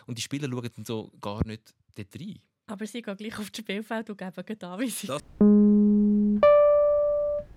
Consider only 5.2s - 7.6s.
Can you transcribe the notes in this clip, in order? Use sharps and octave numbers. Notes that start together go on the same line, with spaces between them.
G#3
D5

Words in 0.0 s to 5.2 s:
und die Spieler schauen dann so gar nicht dort rein. Aber sie gehen gleich auf das Spielfeld und geben gleich Anweisungen.